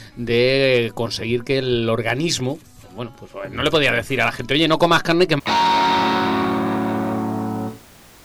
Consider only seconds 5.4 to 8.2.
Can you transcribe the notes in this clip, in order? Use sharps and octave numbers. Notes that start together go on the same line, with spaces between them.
A2 F#3 C#4 A5 A#5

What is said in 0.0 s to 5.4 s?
de conseguir que el organismo bueno, pues no le podía decir a la gente, oye, no comas carne que es